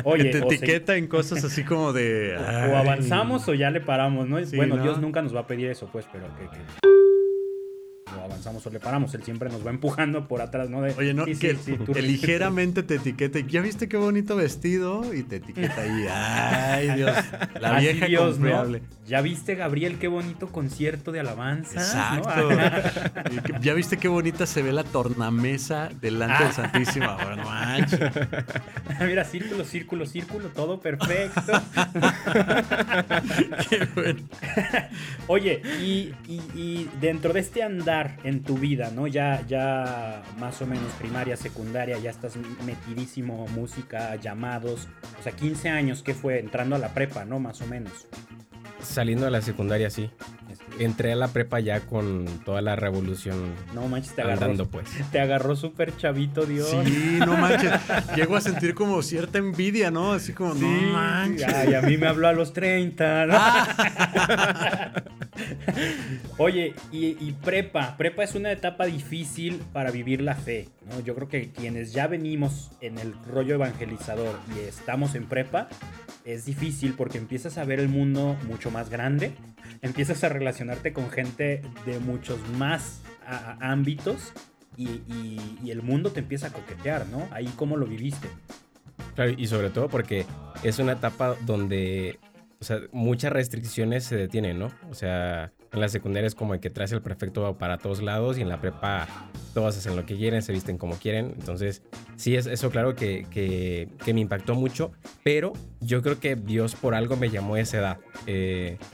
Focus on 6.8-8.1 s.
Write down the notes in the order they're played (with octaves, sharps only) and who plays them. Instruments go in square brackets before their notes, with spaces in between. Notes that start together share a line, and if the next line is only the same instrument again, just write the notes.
[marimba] G4